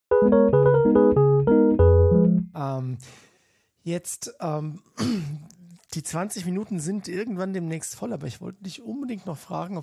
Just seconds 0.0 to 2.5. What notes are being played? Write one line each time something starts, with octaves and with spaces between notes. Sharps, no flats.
G#4 B4
G#3 B3
A#4 C#5
C#3 G#4 B4
B4
A#4
G#3 B3 D#4
G#4 B4
C#3 G#4
G#3 B3 D#4 A#4
F2 G#4 B4
F3 G#3